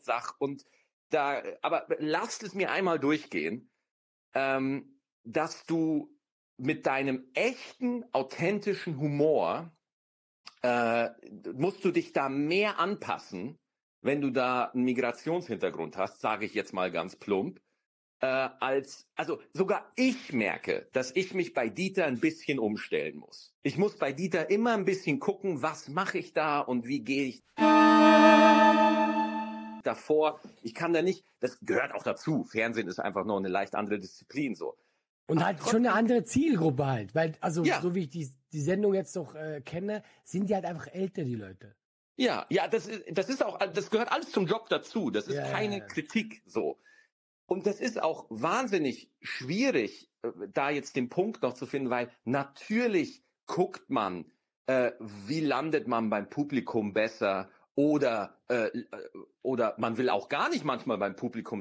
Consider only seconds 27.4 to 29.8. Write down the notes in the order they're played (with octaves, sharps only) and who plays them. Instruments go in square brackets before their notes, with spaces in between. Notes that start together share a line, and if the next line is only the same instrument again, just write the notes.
[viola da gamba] A3 [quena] D#4 [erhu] A5